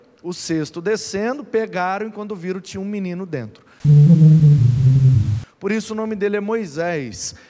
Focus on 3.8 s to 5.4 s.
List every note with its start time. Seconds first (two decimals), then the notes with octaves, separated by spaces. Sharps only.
3.85 D3
4.06 F3
4.12 D#3
4.40 D3
4.58 A#2
4.77 C3
4.95 C3
5.14 G#2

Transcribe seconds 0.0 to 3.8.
o cesto descendo, pegaram, e quando viram, tinha um menino dentro.